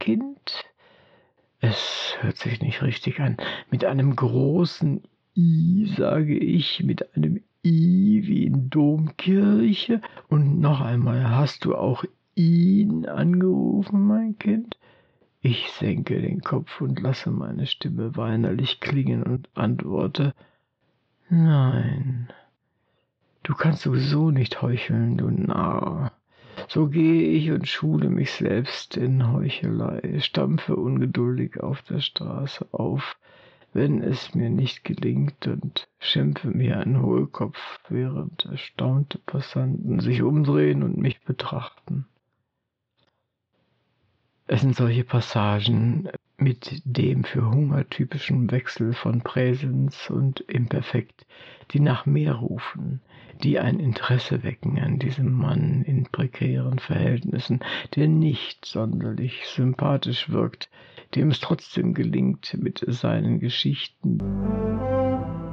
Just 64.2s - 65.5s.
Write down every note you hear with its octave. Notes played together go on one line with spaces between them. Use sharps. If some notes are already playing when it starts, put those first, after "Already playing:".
Already playing: G1 G2
A3
C4
A1 E3